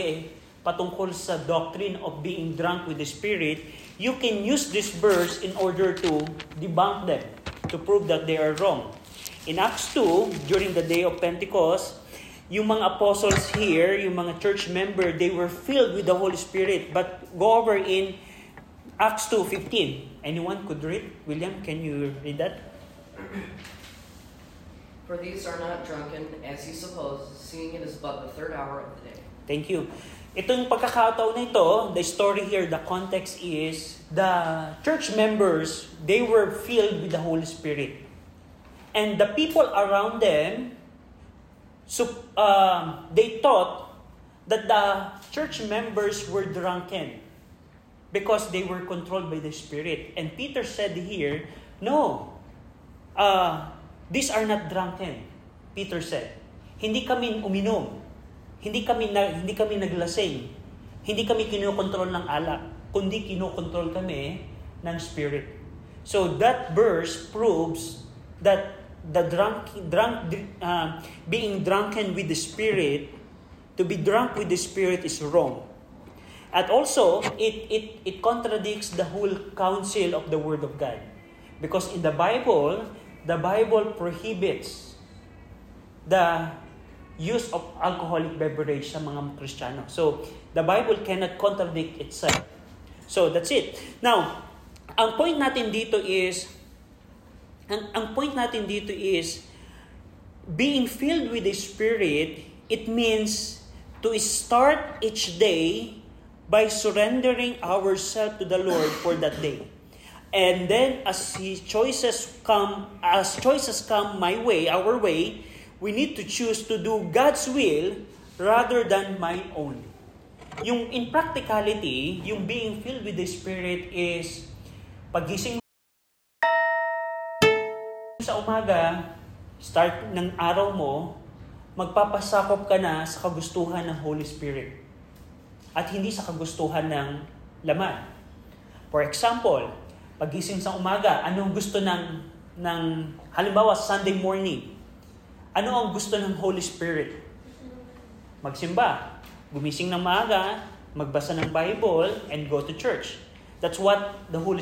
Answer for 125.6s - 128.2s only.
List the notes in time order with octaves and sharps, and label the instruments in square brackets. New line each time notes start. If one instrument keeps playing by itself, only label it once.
[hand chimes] E5 A#5 A#6
[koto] A4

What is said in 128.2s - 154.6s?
mo sa umaga, start ng araw mo, magpapasakop ka na sa kagustuhan ng Holy Spirit at hindi sa kagustuhan ng laman. For example, pagising sa umaga, anong gusto ng, ng halimbawa Sunday morning, ano ang gusto ng Holy Spirit? magsimba, gumising ng maaga, magbasa ng Bible, and go to church. That's what the Holy